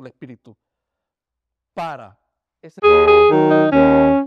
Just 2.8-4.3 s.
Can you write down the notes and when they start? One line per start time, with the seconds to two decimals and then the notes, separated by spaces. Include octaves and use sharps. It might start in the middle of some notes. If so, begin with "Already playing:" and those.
2.84 D#2 G#4
3.06 G#4
3.28 D#3 F#3
3.51 D#4
3.73 D#2 C#4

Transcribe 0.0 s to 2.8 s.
del espíritu. Para, ese